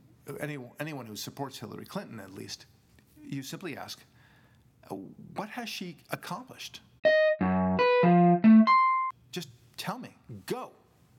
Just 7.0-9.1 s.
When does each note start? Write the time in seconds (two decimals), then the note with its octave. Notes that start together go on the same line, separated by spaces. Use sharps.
7.05 D#5
7.41 F#2
7.79 B4
8.03 F3
8.44 A3
8.67 C6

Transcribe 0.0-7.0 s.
any, anyone who supports Hillary Clinton at least, you simply ask, what has she accomplished?